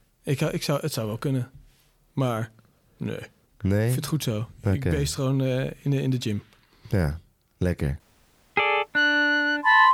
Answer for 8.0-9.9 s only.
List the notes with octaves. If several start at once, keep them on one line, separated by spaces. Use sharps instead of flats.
G#4 A4 D5
D4 F#6
A5 B5 C6